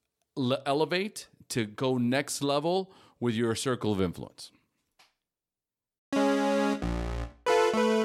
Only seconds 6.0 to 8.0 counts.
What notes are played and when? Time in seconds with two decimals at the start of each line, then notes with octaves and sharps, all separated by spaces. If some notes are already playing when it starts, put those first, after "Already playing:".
6.13 G#3 C#4
6.82 A#1
7.46 F4 A4 B4
7.74 A3 B4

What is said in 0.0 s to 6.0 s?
le- elevate, to go next level with your circle of influence.